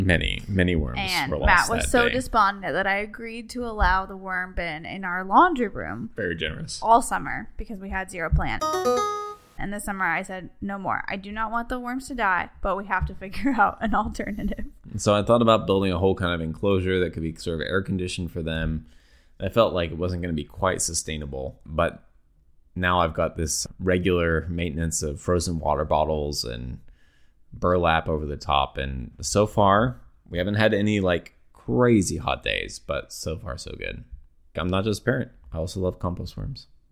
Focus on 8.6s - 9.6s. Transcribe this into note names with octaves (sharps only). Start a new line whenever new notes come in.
D#4
F#4
B3
G#4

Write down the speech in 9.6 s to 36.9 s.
And this summer I said, no more. I do not want the worms to die, but we have to figure out an alternative. So I thought about building a whole kind of enclosure that could be sort of air conditioned for them. I felt like it wasn't going to be quite sustainable, but now I've got this regular maintenance of frozen water bottles and burlap over the top. And so far, we haven't had any like crazy hot days, but so far, so good. I'm not just a parent, I also love compost worms.